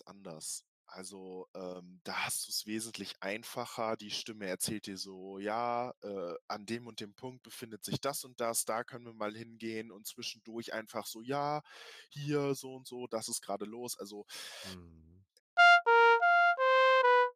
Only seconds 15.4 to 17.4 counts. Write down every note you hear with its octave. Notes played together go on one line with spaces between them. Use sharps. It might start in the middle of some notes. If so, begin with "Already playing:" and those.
F5
A#4
F5
C5
B4